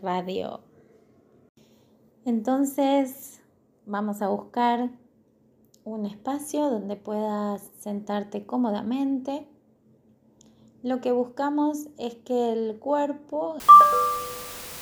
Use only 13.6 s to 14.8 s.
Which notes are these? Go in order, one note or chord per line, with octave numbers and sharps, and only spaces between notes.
D6
D5
B4